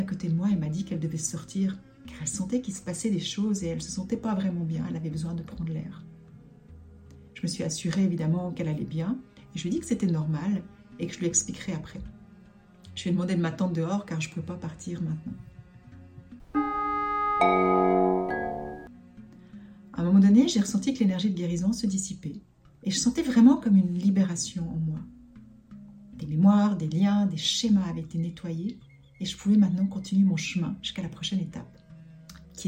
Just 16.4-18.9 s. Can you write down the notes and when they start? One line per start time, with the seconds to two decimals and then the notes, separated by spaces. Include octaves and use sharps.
16.55 D4 G#4
17.41 F#2 F5
18.29 D2 F#5 G#6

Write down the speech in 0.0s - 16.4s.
à côté de moi et m'a dit qu'elle devait sortir car elle sentait qu'il se passait des choses et elle ne se sentait pas vraiment bien, elle avait besoin de prendre l'air. Je me suis assurée évidemment qu'elle allait bien et je lui ai dit que c'était normal et que je lui expliquerais après. Je lui ai demandé de m'attendre dehors car je ne peux pas partir maintenant.